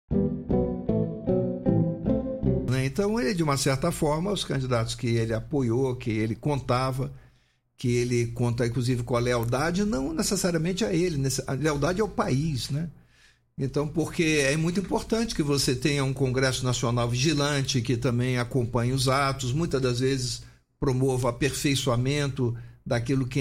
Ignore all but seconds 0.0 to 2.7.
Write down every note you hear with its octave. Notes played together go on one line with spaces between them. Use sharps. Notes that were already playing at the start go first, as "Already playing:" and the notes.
D#2 D#3 G3 B3
C2 C3 F#3 B3
A2 E3 A3
B2 F#3 C4
A2 E3 G3 C4
C2 B2 A3 C4
C2 C3 F#3